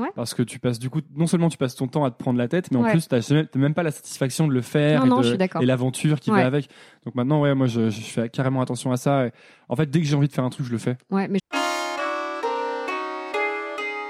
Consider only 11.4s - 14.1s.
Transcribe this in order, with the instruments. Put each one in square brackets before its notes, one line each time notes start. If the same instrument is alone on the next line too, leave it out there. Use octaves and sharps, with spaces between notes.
[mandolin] C#4 [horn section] D#4 F4
[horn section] D4 E4 [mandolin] F#4
[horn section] C4 D4 [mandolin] A#4
[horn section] C#4 D#4 [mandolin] F#4
[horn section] D4 E4 [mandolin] G#4
[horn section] C#4 D#4 [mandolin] G#4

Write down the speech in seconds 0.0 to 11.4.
parce que tu passes du coup non seulement tu passes ton temps à te prendre la tête mais en plus t'as même pas la satisfaction de le faire Non, et, de- et l'aventure qui va avec donc maintenant ouais moi je, je fais carrément attention à ça en fait dès que j'ai envie de faire un truc je le fais Ouais, mais